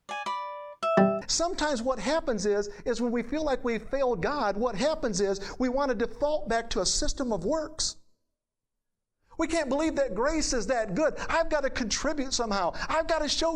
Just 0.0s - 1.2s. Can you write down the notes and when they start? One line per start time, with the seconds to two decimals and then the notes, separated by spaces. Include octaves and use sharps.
0.09 D5 G#5
0.26 D5 B5
0.83 E5
0.97 G3